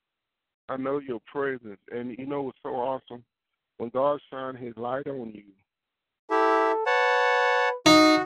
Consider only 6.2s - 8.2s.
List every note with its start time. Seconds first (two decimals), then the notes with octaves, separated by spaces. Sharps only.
6.30 E4 G4 A4 E5
6.86 B4 C#5 F#5 A5
7.86 D#4 F#4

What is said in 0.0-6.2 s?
I know your presence. And you know what's so awesome? When God shines his light on you,